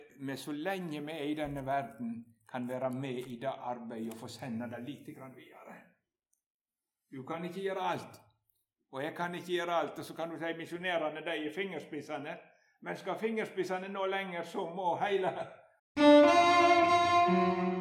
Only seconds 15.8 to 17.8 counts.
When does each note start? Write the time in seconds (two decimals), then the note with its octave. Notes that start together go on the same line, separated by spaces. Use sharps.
15.98 D4
16.27 F4
16.85 F4
17.24 F#3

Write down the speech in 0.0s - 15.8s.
vi så lenge vi er i denne verden, kan være med i det arbeidet og få sende det litt videre. Du kan ikke gjøre alt, og jeg kan ikke gjøre alt. Og så kan du si misjonærene de er fingerspissene. Men skal fingerspissene nå lenger, så må hele